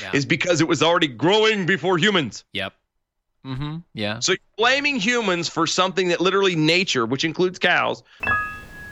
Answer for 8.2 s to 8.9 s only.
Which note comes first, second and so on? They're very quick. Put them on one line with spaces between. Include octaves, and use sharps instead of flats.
E7 G#6 D#6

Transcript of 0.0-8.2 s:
is Yeah. because it was already growing before humans. Yep. Mm-hmm. Yeah. So you're blaming humans for something that literally nature, which includes cows,